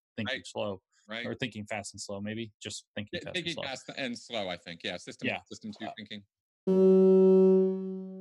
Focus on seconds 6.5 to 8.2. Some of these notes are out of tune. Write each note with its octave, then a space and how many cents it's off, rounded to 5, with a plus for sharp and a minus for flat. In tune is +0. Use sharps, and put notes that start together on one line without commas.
F#3 +35